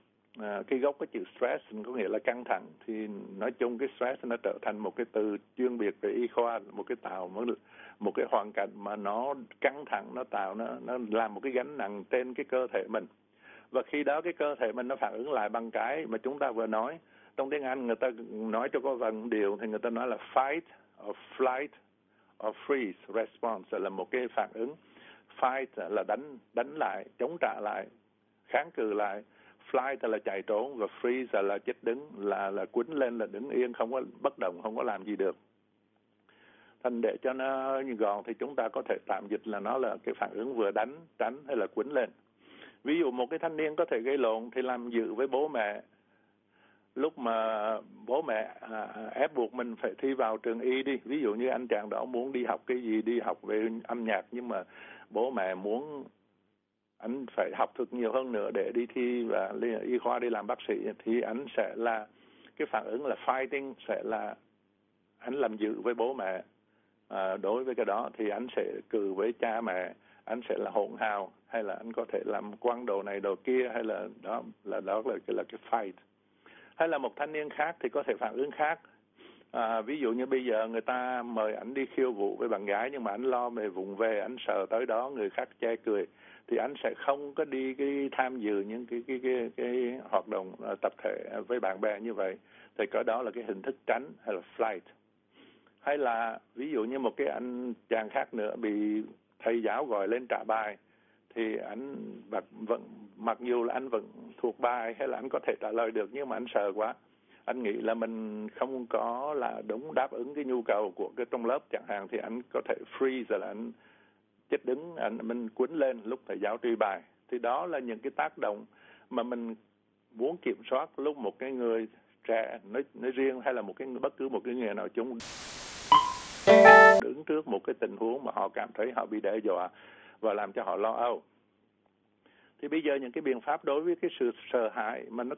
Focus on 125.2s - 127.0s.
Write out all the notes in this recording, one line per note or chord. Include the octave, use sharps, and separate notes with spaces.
B5 C6
G3 A3
A4 G5 G#5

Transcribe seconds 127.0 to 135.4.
đứng trước một cái tình huống mà họ cảm thấy họ bị đe dọa và làm cho họ lo âu. Thì bây giờ những cái biện pháp đối với cái sự sợ hãi mà nó